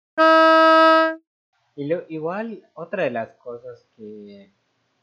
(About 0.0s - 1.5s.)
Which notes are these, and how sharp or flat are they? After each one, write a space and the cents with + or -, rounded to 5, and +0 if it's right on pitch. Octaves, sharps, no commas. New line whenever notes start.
E4 -45